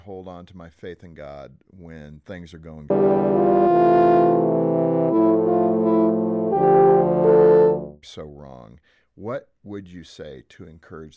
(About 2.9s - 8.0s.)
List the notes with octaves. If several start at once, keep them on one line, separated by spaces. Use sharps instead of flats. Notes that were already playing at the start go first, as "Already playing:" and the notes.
Already playing: E2 D3 G3
G4
F4
C3 E3 A3
A2 F3 A3 E4
F4
E4
D2 D3 F3 G4
A4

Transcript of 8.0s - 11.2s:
so wrong? What would you say to encourage